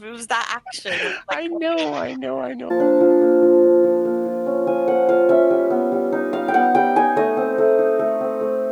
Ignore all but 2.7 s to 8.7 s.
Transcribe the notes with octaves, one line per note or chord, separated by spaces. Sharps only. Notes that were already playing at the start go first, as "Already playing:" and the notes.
Already playing: F3 A#3 A5
D4
F3
A#3
F3
D4
F3
A#3
F4
C#4
F3 G#5
A#3 F#5
F4 F5
C#4 E5
G3
B3
G3
D#4
G3 F5
G5
B3 F#5
G3 G5
D#4 G#5
A3 D#5
C4
A3
D#4
A3
C4
A3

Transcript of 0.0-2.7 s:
It was that action. Like, I know, I know, I know.